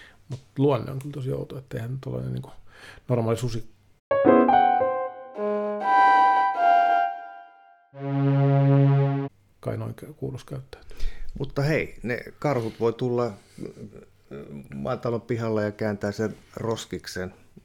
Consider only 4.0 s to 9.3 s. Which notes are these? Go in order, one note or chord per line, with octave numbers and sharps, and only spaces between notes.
C#5
B3 C#4 E4 G#4 C5
F#5 G5
C5
G#3
G5 B5
F5 G5
C#3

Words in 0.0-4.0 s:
mutta luonne on kyllä tosi outo, että eihän tuollainen niin normaali susi